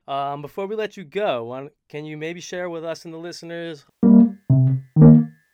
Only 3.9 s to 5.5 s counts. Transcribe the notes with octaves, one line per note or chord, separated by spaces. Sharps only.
G3 A#3
C3
D#3 A#3